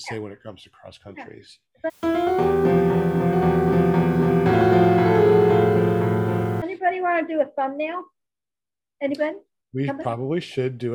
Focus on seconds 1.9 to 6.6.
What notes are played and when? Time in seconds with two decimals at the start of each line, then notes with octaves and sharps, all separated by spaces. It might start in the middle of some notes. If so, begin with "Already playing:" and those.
2.03 E4
2.15 F4
2.27 F#4
2.38 E2 G4
2.63 C3 F3
2.90 E2
3.15 C3 F3
3.33 F#4
3.41 E2 G4
3.68 C3 F3
3.94 E2
4.19 C3 F3
4.46 A2 F#4
4.53 F4
4.61 F#4
4.72 F3 F4
4.98 A2
5.05 A4
5.15 G#4
5.24 F3
5.32 F#4
5.50 A2 F4
5.76 F3
6.01 A2
6.28 F3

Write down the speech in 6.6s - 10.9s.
anybody want to do a thumbnail? Anybody? We Somebody? probably should do